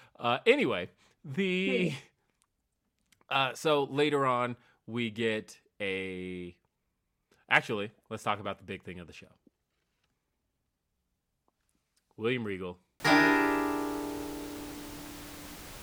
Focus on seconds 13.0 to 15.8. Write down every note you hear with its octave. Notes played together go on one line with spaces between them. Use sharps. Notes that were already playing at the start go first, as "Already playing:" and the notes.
D4 E4 G4 G#4 A#4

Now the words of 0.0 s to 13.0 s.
uh, anyway, the uh, so later on we get a. Actually, let's talk about the big thing of the show. William Regal,